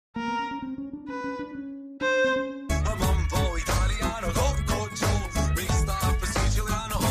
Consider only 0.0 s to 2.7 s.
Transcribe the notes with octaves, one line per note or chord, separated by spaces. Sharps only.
A#3 A#4
B3
C#4
C#4
C4
C#4
D4
C#4 B4
C#4
D4
C#4
D4 C5
C4
C#4